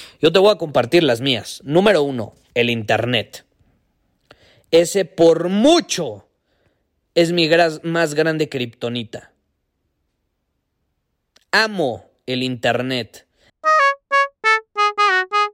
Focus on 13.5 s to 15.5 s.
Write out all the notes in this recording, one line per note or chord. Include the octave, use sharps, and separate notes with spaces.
D#5
C#5
C#5
A4
G#4
G#4
F#4
G#4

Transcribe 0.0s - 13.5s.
Yo te voy a compartir las mías. Número uno, el Internet. Ese por mucho es mi más grande kriptonita. Amo el Internet.